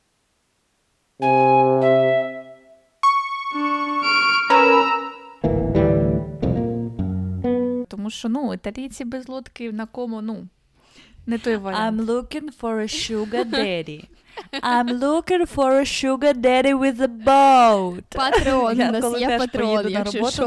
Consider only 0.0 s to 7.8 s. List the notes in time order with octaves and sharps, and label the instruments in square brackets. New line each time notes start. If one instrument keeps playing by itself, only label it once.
[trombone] C3 [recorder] G#5
[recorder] E5
[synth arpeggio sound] C#6
[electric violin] D4
F6 D7
[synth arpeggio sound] C#4 A#4 B4 [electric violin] A#5 E6
[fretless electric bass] D1 G#1 E3 A#3
D2 A2 E3 G3
E1 C2 F2 A#2
A#2 A#3
F#2
B3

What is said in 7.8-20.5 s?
Тому що ну, італійці без лодки на кому, ну, не той варіант. I'm looking for a sugar daddy. I'm looking for a sugar daddy with a boat. Патреон, у нас є патрон, на роботу, що.